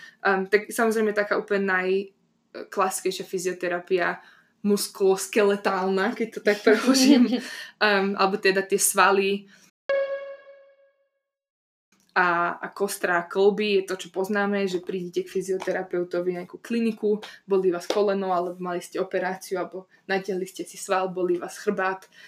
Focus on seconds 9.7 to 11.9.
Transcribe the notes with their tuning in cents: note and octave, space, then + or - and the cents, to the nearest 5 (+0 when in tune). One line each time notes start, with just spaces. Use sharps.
C#5 +5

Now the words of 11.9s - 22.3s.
a, a kostra kolby je to, čo poznáme, že prídete k fyzioterapeutovi nejakú kliniku, boli vás koleno, alebo mali ste operáciu, alebo natiahli ste si sval, boli vás chrbát,